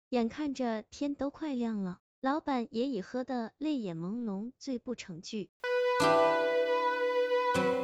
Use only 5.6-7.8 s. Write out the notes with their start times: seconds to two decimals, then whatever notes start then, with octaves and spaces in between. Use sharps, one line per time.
5.64 B4
6.00 D4 E4 G4
7.54 F#3 C4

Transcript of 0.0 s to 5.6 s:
眼看着天都快亮了，老板也已喝得泪眼朦胧，醉不成句。